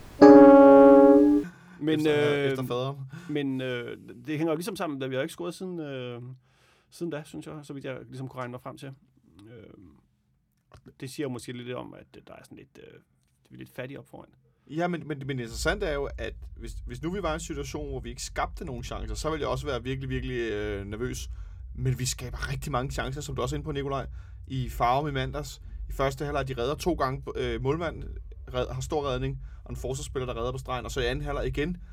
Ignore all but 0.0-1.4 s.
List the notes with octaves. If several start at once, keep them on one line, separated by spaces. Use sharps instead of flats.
C#4 D4 G#4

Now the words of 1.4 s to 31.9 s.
Men, efter, øh, efter faderen. men øh, det hænger jo ligesom sammen, da vi har ikke scoret siden, øh, siden da, synes jeg, så vidt jeg ligesom kunne regne mig frem til. Øh, det siger jo måske lidt om, at der er sådan lidt, øh, vi er lidt fattige op foran. Ja, men, men, men det interessante er jo, at hvis, hvis nu vi var i en situation, hvor vi ikke skabte nogen chancer, så ville jeg også være virkelig, virkelig øh, nervøs. Men vi skaber rigtig mange chancer, som du også er inde på, Nikolaj. I Farum i mandags. I første halvleg, de redder to gange. Øh, målmand red, har stor redning, og en forsvarsspiller, der redder på stregen. Og så i anden halvleg igen,